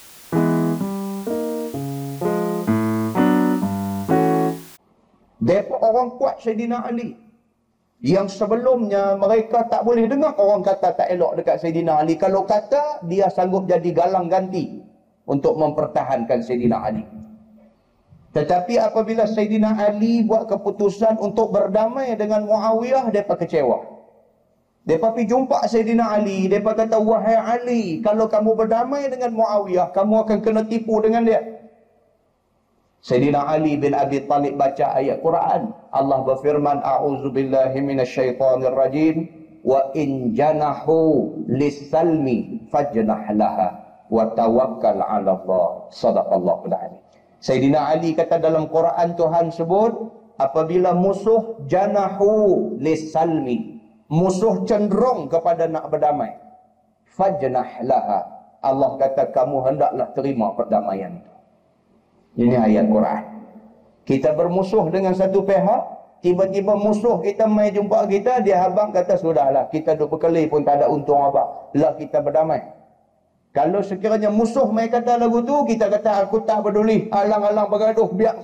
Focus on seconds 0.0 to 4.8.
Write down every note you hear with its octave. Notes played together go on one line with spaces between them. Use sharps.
E3 G#3 B3
G3
A#3 D#4
C#3
F3 G#3
A2
F#3 B3 D4
G2
E3 A3 C#4 F#4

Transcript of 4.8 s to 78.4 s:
Mereka orang kuat Sayyidina Ali. Yang sebelumnya mereka tak boleh dengar orang kata tak elok dekat Sayyidina Ali. Kalau kata dia sanggup jadi galang ganti untuk mempertahankan Sayyidina Ali. Tetapi apabila Sayyidina Ali buat keputusan untuk berdamai dengan Muawiyah, mereka kecewa. Mereka pergi jumpa Sayyidina Ali. Mereka kata, Wahai Ali, kalau kamu berdamai dengan Muawiyah, kamu akan kena tipu dengan dia. Sayyidina Ali bin Abi Talib baca ayat Quran. Allah berfirman, A'udzubillahi minasyaitanirrajim. Wa in janahu lissalmi fajnah laha wa tawakkal 'ala Allah. Sadaqallahu alazim. Sayyidina Ali kata dalam Quran Tuhan sebut apabila musuh janahu lisalmi musuh cenderung kepada nak berdamai. Fajnah laha. Allah kata kamu hendaklah terima perdamaian itu. Ini ayat Quran. Kita bermusuh dengan satu pihak tiba-tiba musuh kita mai jumpa kita dia habang kata sudahlah kita duk berkeli pun tak ada untung apa. Lah kita berdamai kalau sekiranya musuh mai kata lagu tu kita kata aku tak peduli alang-alang bergaduh biar